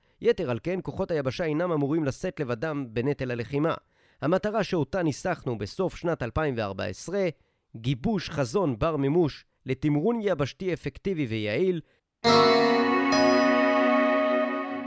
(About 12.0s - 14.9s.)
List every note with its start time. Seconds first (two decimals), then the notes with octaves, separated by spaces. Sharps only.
12.25 A#3 B3 C#4 F#4 A#4 E5
13.12 D#5 G#5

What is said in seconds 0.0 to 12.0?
יתר על כן, כוחות היבשה אינם אמורים לשאת לבדם בנטל הלחימה. המטרה שאותה ניסחנו בסוף שנת 2014, גיבוש חזון בר מימוש לתמרון יבשתי אפקטיבי ויעיל,